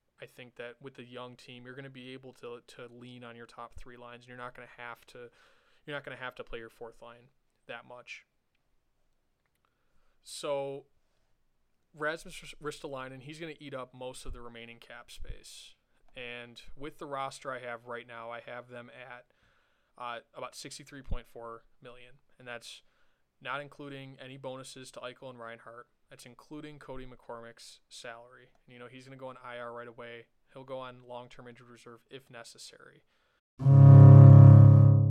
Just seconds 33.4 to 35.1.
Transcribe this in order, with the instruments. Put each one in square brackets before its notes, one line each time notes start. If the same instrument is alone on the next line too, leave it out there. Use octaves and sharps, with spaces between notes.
[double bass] G#2 C#3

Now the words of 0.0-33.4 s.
I think that with the young team, you're going to be able to to lean on your top three lines, and you're not going to have to you're not going to have to play your fourth line that much. So Rasmus Ristolainen, he's going to eat up most of the remaining cap space. And with the roster I have right now, I have them at uh, about 63.4 million, and that's not including any bonuses to Eichel and Reinhart. That's including Cody McCormick's salary. And, you know, he's going to go on IR right away. He'll go on long-term injured reserve if necessary.